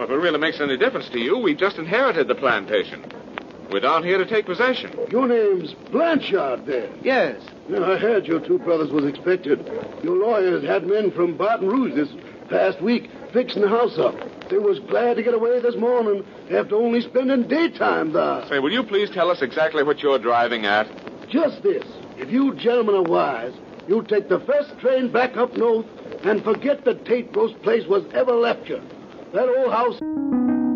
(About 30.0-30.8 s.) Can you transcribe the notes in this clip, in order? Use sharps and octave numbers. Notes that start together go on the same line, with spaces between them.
D#4
C#4
B3
D#4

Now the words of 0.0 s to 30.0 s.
if it really makes any difference to you, we've just inherited the plantation. We're down here to take possession. Your name's Blanchard, then. Yes. Yeah, I heard your two brothers was expected. Your lawyers had men from Baton Rouge this past week fixing the house up. They was glad to get away this morning after only spending daytime there. Say, will you please tell us exactly what you're driving at? Just this. If you gentlemen are wise, you'll take the first train back up north and forget that Tate Gross place was ever left you. That old house